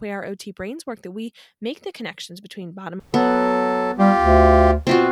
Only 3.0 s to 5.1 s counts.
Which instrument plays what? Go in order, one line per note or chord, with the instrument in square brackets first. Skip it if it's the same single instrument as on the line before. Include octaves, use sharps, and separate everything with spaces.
[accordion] F#3 A4 [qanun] B3
[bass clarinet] G3 [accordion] F4 G4
[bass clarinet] D2
[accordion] B2 [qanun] C4 F4 F#4